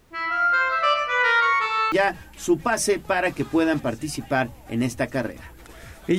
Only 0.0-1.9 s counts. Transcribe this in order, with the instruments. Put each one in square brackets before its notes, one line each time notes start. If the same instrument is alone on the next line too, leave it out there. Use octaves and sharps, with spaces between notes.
[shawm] E4
F5
C5
E5
D5
D5
B4
A#4
C#6
A4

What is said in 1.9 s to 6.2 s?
ya su pase para que puedan participar en esta carrera. Y